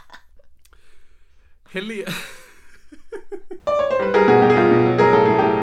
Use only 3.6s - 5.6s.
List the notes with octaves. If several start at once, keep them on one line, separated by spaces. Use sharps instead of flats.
D5
C#5
C5
G3 B4
G3 G#4 A#4
B2 F#4 G#4
B2 G4
G#4
G3 F4 G4
B2
F#3
F#3 G#4 A#4
A2 A4
A2 G#4
A2 G4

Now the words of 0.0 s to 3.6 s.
Hele...